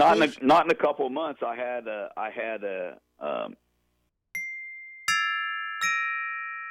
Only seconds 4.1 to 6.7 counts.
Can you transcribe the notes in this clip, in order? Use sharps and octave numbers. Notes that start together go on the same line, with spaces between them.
C7
E6 G#6 A6 C7 D7 F7
E6 A#6 D7 D#7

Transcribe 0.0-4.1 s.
Not in a, not in a couple of months. I had a, I had a um,